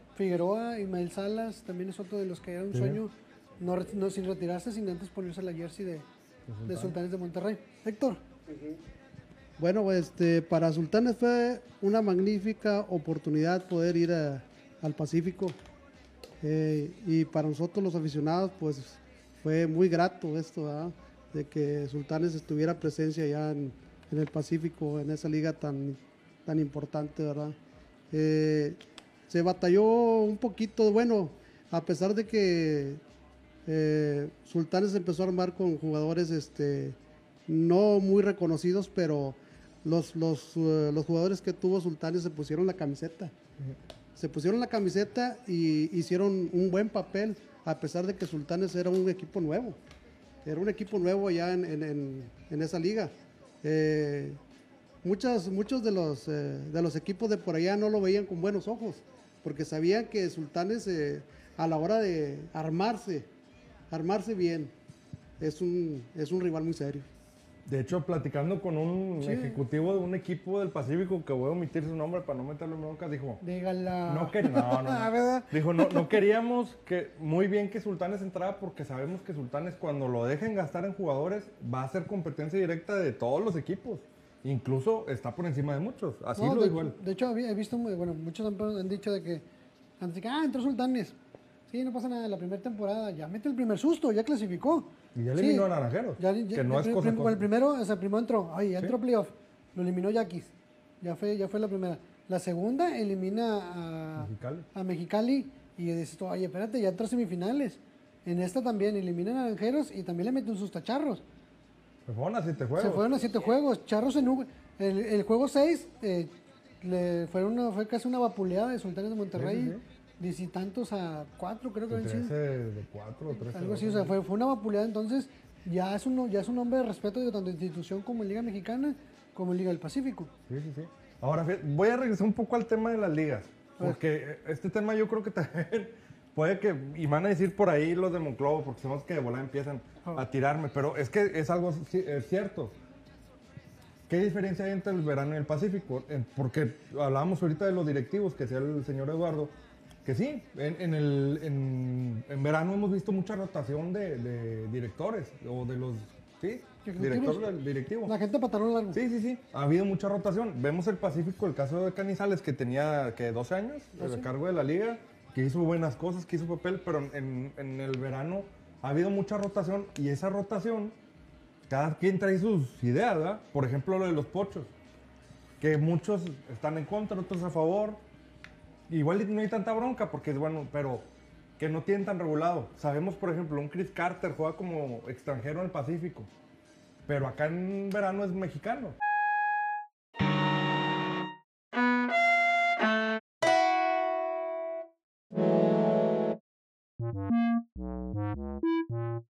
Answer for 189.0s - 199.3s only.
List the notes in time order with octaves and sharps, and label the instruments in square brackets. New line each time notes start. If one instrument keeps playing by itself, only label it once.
[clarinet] G#5
[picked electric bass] D3 G3 [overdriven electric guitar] D#3 F#3 [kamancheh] A#5
[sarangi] B3
F5
A3
[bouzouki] E4 F#4
[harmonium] E3 F#3 G#3 A3
[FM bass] A#2
G2
A#3
B1
G#2
C#2
E4
A#2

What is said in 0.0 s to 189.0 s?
Figueroa, Ismael Salas, también es otro de los que era un sueño no, sin retirarse, sin antes ponerse la jersey de, Sultanes de Monterrey. Héctor. Bueno, este, para Sultanes fue una magnífica oportunidad poder ir al Pacífico. Eh, y para nosotros los aficionados, pues fue muy grato esto, de que Sultanes estuviera presencia ya en, el Pacífico, en esa liga tan, tan importante, ¿verdad? Eh, se batalló un poquito, bueno, a pesar de que eh, Sultanes empezó a armar con jugadores este, no muy reconocidos, pero los, los, los jugadores que tuvo Sultanes se pusieron la camiseta se pusieron la camiseta y hicieron un buen papel, a pesar de que Sultanes era un equipo nuevo. Era un equipo nuevo ya en, esa liga. Eh, muchos de los, eh, de los equipos de por allá no lo veían con buenos ojos, porque sabían que Sultanes eh, a la hora de armarse, armarse bien, es un, es un rival muy serio. De hecho, platicando con un Sí. ejecutivo de un equipo del Pacífico, que voy a omitir su nombre para no meterlo en bronca, dijo, Dígala. no, que, no, no, no. Ah. Dijo, no, no queríamos que muy bien que Sultanes entrara porque sabemos que Sultanes cuando lo dejen gastar en jugadores va a ser competencia directa de todos los equipos. Incluso está por encima de muchos. Así No, lo de, dijo él. de hecho, he visto, muy- bueno, muchos han, han dicho de que, antes de que, ah, entró Sultanes. Sí, no pasa nada, la primera temporada ya mete el primer susto, ya clasificó. Y ya Sí, eliminó a Naranjeros. ya- ya- que no es cosa. El primero, o sea, el primero entró, ay, ya Sí. entró playoff, lo eliminó Yaquis. Ya fue, ya fue la primera. La segunda elimina a Mexicali. a Mexicali y dices oye, espérate, ya entró semifinales. En esta también elimina a Naranjeros y también le mete un susto a Charros. Se fueron a siete juegos. Se fueron a siete juegos. Charros en un- el, el juego 6 le fue, una, fue casi una vapuleada de Sultanes de Monterrey. Sí, sí, Diez y tantos a cuatro, creo que habían sido. 13, de 4 o 13. Algo así, o sea, fue, fue una vapuleada. Entonces, ya es, un, ya es un hombre de respeto de tanto institución como en Liga Mexicana como en Liga del Pacífico. Sí, sí, sí. Ahora, voy a regresar un poco al tema de las ligas. Porque este tema yo creo que también puede que, y van a decir por ahí los de Monclova, porque somos que de volada empiezan a tirarme, pero es que es algo es cierto. ¿Qué diferencia hay entre el verano y el Pacífico? Porque hablábamos ahorita de los directivos, que sea el señor Eduardo, que sí, en, en el, en, en verano hemos visto mucha rotación de, de directores, o de los, sí, director del directivo. La gente patrón largo. Sí, sí, sí. Ha habido mucha rotación. Vemos el Pacífico, el caso de Canizales, que tenía que 12 años a cargo de la liga, que hizo buenas cosas, que hizo papel, pero en, en el verano ha habido mucha rotación y esa rotación, cada quien trae sus ideas, ¿verdad? Por ejemplo, lo de los pochos, que muchos están en contra, otros a favor. Igual no hay tanta bronca, porque es bueno, pero que no tienen tan regulado. Sabemos, por ejemplo, un Chris Carter juega como extranjero en el Pacífico, pero acá en verano es mexicano.